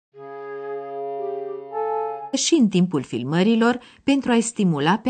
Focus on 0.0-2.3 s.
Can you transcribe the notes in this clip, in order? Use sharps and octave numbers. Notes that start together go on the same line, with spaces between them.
C#3 G#4
G4
A4 G#5